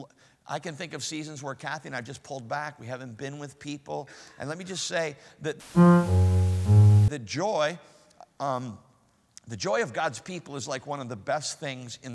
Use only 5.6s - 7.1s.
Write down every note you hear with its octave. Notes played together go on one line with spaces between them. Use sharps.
F3
F#2
G#2